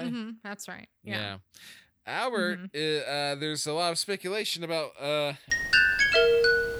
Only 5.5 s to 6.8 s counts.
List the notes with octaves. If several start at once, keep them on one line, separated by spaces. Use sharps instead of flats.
A#6
F#6 G6 A6 E7 F7
G#6 C#7 G7
A#4 E5 F6 E7
F#6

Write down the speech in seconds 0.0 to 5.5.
Mhm, that's right. Yeah. Yeah. Albert, uh, uh, there's a lot of speculation about, uh,